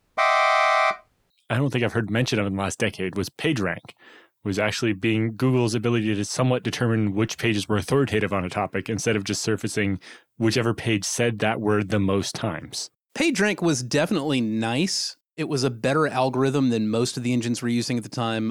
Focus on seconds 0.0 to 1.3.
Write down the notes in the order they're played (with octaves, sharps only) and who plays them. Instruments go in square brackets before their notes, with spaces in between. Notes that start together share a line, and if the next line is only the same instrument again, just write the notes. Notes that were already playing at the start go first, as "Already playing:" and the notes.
[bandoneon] D#5 E5 F#5 G5 C6 D6